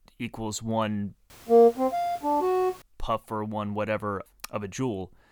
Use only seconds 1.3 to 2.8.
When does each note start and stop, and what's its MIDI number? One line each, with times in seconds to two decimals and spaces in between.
1.49 1.67 58
1.77 1.87 60
1.93 2.15 77
2.23 2.39 62
2.41 2.69 66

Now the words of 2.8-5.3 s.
puff or one whatever of a Juul,